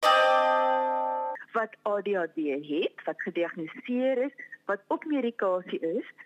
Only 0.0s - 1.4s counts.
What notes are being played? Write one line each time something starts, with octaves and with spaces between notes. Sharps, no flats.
C4 D4 D5 D#5